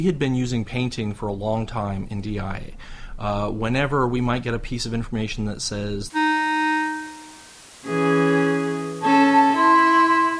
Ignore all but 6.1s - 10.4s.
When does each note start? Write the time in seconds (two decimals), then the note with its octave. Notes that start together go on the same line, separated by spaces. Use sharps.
6.15 D#4
7.86 E3 C#4 G#4
9.03 C#4 A4 A5
9.57 E4 C6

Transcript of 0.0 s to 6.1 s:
had been using painting for a long time in DIA. Uh, whenever we might get a piece of information that says